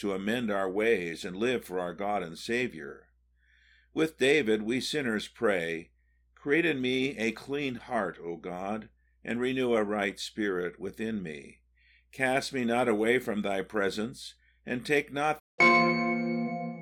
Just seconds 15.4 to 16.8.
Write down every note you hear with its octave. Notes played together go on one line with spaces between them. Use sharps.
E3 A#3 F4 C5 C#7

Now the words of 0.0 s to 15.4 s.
to amend our ways and live for our God and Savior. With David, we sinners pray, Create in me a clean heart, O God, and renew a right spirit within me. Cast me not away from thy presence, and take not